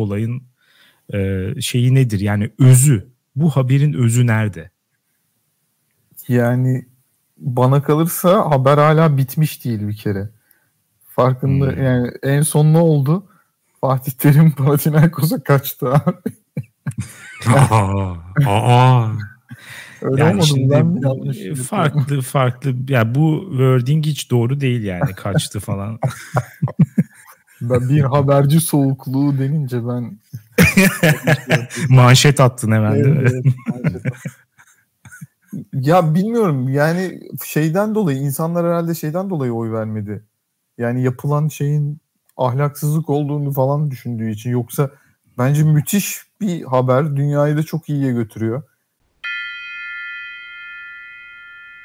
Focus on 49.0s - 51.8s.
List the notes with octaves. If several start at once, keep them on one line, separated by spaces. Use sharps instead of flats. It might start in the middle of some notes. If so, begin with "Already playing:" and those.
F6 A6 B6 C7 D#7 G7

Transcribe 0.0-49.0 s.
olayın e, şeyi nedir? Yani özü, bu haberin özü nerede? Yani bana kalırsa haber hala bitmiş değil bir kere. Farkında hmm. yani en son ne oldu? Fatih Terim Panathinaikos'a kaçtı abi. aa, aa. Öyle yani şimdi ben farklı farklı ya yani bu wording hiç doğru değil yani kaçtı falan. ben bir haberci soğukluğu denince ben manşet attın hemen evet, değil mi? Evet, ya bilmiyorum yani şeyden dolayı insanlar herhalde şeyden dolayı oy vermedi. Yani yapılan şeyin ahlaksızlık olduğunu falan düşündüğü için yoksa bence müthiş bir haber dünyayı da çok iyiye götürüyor.